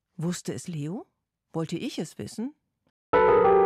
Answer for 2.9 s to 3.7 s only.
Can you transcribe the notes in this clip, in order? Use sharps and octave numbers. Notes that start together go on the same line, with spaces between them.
F#3 A4 B4
G#4 A#4
F#3
G4 A4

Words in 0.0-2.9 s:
Wusste es Leo? Wollte ich es wissen?